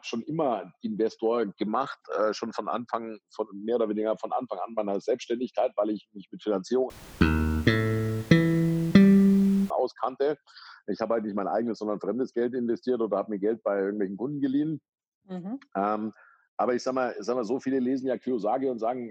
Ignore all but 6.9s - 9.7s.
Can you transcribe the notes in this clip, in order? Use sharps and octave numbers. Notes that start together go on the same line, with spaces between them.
D#2
A2
E3
G3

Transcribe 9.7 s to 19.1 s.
auskannte. Ich habe halt nicht mein eigenes, sondern fremdes Geld investiert oder habe mir Geld bei irgendwelchen Kunden geliehen. Mhm. Ähm, aber ich sag mal, sag mal, so viele lesen ja Kiyosaki und sagen,